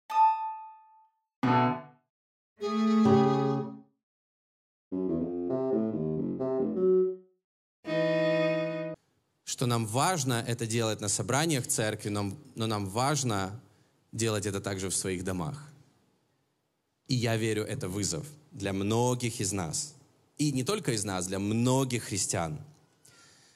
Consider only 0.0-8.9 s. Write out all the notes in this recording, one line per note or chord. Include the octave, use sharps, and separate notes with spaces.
A5 D#6
B2 D3 A3
A3 G#4
C#3 G4
F#2
E2
F2
C3
A2
D#2
F#1
C3
F1
F#3
E3 D#4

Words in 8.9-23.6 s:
что нам важно это делать на собраниях церкви, но, но нам важно делать это также в своих домах. И я верю, это вызов для многих из нас– и не только из нас, для многих христиан.